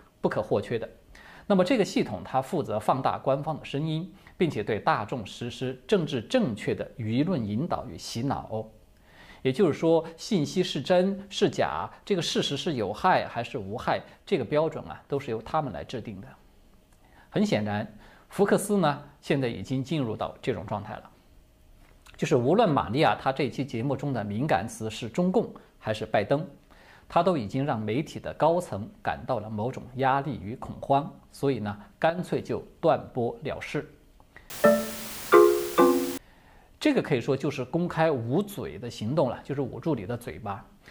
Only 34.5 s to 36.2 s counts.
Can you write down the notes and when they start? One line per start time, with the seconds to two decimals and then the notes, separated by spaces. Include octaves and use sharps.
34.64 A3 A4 D5
35.32 F4 G#4 B4 D6 F6
35.78 C4 C#4 F4 B4 D6